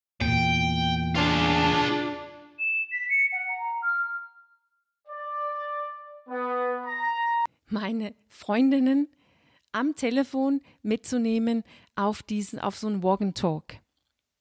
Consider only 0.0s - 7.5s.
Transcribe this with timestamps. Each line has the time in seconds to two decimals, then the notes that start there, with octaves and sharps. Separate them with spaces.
0.21 E2 A#2 G5
1.15 D4 F4 G#4
2.59 E7
2.92 B6
3.10 C#7
3.32 F#5
3.49 A#5
3.83 F6
5.08 D5
6.29 B3
6.85 A#5